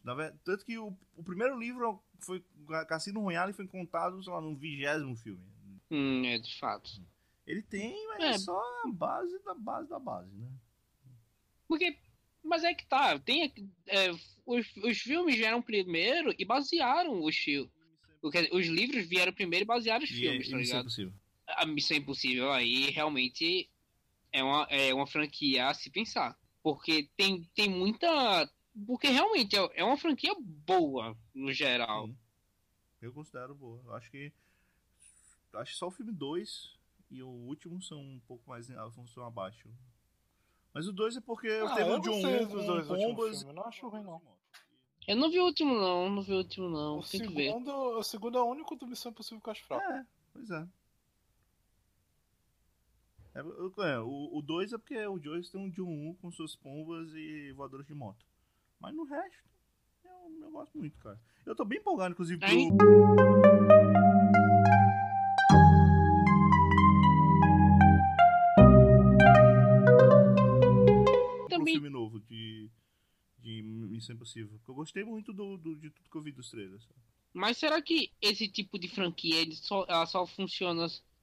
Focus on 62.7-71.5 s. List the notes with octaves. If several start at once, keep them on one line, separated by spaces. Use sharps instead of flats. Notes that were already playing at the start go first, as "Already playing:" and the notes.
Already playing: G#2 G3
G#4
C5
D5
D#5
F5
F5
G#5
G5
G5
F2 D#3 G3 G#5
C6
B5
B5
C6
B5
G#5
G5
F5
C2 B2 G3 D#5
G5
F5
D#5
B4
C5
D5
C5
B4
G#4
C5
B4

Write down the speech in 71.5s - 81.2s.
pro filme novo de, de Missão Impossível. Porque eu gostei muito do, do, de tudo que eu vi dos trailers. Mas será que esse tipo de franquia ele só, ela só funciona